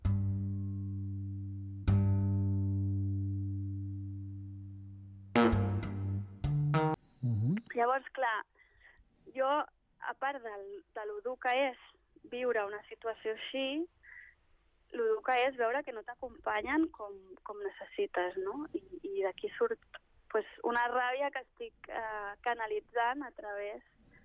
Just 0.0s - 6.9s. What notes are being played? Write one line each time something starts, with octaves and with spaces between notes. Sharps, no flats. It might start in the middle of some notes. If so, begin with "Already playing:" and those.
G2
G2
A#2
A2
G2
G2
D3
D#3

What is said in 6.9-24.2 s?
Mhm. Llavors, clar, jo, a part del, de lo dur que és viure una situació així, dur que és veure que no t'acompanyen com, com necessites, no? I, i d'aquí surt pues, una ràbia que estic eh, canalitzant a través